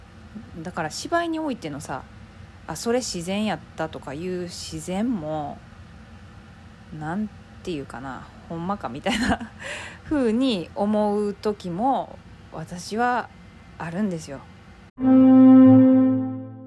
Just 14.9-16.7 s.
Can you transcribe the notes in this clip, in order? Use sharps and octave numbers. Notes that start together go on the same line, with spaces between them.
A#2 C4
A2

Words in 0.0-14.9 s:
だから芝居においてのさあそれ自然やったとかいう自然もなんていうかなほんまかみたいな風に思う時も私はあるんですよ。